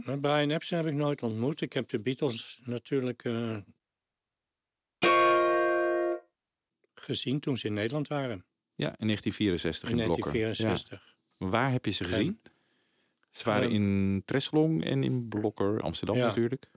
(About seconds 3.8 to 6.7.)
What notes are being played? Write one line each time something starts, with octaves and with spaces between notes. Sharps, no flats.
F4 A#4 C5 D#5 C#6